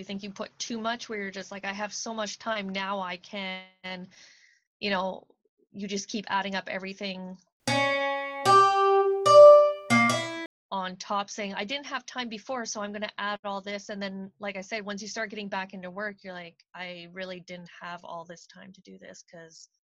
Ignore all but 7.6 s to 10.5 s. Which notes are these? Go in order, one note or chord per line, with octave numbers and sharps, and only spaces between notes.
C#4
G4
D5
A#3
E4